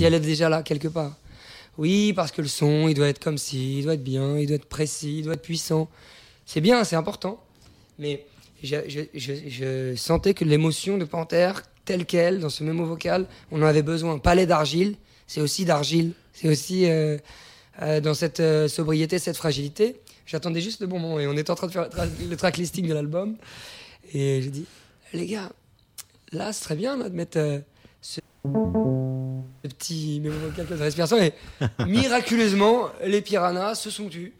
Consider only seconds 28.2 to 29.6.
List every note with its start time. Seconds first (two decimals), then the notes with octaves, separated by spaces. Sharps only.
28.45 C#3
28.55 A3
28.65 F2
28.75 A3
28.85 C3